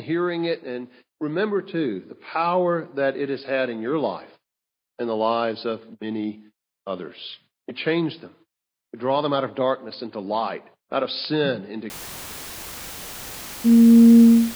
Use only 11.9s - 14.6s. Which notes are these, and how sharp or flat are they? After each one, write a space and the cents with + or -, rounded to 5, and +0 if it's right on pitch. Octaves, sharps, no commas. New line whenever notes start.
A#3 -15